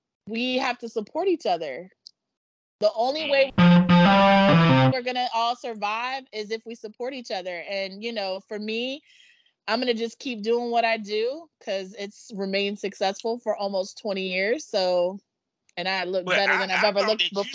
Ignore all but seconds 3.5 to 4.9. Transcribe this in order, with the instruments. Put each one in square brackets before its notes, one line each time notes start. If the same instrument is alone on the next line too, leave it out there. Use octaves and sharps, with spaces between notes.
[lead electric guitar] F3
F3
G3
D3
E3
C3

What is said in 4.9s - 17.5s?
we're gonna all survive is if we support each other and you know for me i'm gonna just keep doing what i do because it's remained successful for almost 20 years so and I look better I- than I I've ever looked you before.